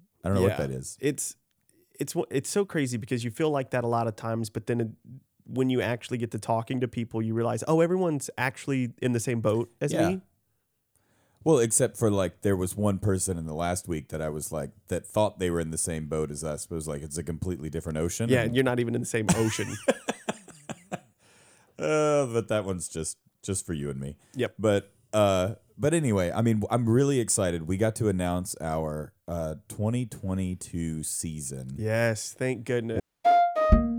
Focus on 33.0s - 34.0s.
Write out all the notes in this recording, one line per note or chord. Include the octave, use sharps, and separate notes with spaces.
F5
D#5
A#3